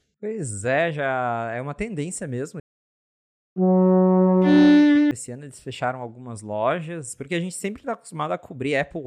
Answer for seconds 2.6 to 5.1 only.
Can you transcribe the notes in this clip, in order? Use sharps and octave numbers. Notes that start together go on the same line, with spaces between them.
F#3
D4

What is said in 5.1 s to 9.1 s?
Esse ano eles fecharam algumas lojas, porque a gente sempre está acostumado a cobrir Apple